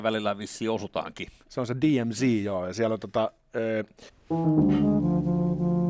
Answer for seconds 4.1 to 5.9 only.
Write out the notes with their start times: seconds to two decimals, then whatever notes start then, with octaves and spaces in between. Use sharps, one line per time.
4.30 E3
4.44 D#3
4.57 D2 D3 G3
4.79 G#3
5.01 F3
5.23 F3
5.57 F3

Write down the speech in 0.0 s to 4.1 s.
välillä vissiin osutaankin. Se on se DMZ, joo, ja siellä on tota,